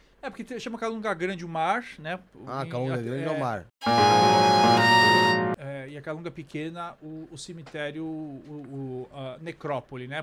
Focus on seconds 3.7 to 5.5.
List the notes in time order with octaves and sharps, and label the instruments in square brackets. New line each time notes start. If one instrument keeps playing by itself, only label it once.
[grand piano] A#2 A#3 [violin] G#5
[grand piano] G#2 G#3
F3
F#3
F#3
A#2 A#3
[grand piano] A#2 A#3 [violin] A#5
[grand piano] F#3
G#2 G#3
F3
F#3
F3